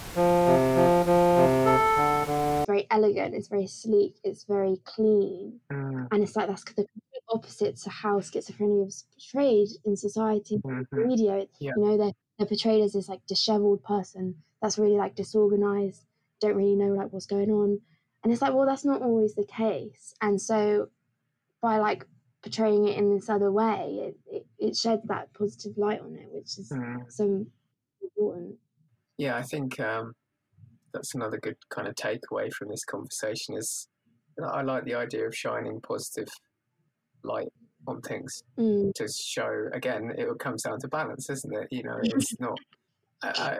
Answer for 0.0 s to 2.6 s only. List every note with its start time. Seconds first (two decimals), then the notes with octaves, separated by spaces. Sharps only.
0.16 F3
0.46 C3
0.76 F3
1.06 F3
1.36 C3
1.66 A4
1.97 D3
2.27 D3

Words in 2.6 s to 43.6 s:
very elegant, it's very sleek, it's very clean. Mm. And it's like that's the complete opposite to how schizophrenia is portrayed in society, mm-hmm. media. Yeah. You know, they're, they're portrayed as this like disheveled person that's really like disorganized, don't really know like what's going on and it's like, well, that's not always the case. And so by like portraying it in this other way, it, it, it sheds that positive light on it, which is mm. so important. Yeah, I think um, that's another good kind of takeaway from this conversation is I like the idea of shining positive light on things mm. to show again it comes down to balance isn't it you know it's not I,